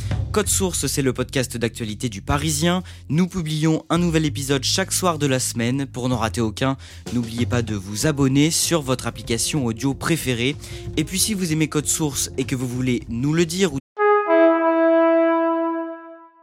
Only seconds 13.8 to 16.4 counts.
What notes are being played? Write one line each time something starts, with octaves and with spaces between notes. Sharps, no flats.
G#4
E4
E4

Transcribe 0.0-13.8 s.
Code Source, c'est le podcast d'actualité du Parisien. Nous publions un nouvel épisode chaque soir de la semaine. Pour n'en rater aucun, n'oubliez pas de vous abonner sur votre application audio préférée. Et puis si vous aimez Code Source et que vous voulez nous le dire ou